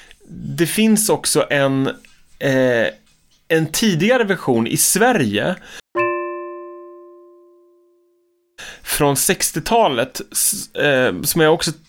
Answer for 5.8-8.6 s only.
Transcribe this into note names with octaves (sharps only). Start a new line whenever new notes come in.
F4 D5 C6 A6 D7 E7